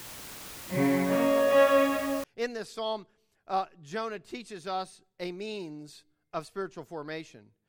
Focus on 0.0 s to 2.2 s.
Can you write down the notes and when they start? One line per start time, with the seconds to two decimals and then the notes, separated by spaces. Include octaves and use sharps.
0.69 C#3 F#3
1.08 A#3 C#5 D#5
1.50 C#4